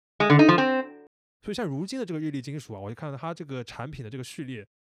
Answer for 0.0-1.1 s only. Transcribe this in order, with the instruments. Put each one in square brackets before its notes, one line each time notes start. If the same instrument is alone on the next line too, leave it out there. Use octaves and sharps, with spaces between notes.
[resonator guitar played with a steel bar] G#3
D3
D#4
F3
C4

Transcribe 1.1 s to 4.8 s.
所以像如今的这个日立金属啊，我就看到它这个产品的这个序列，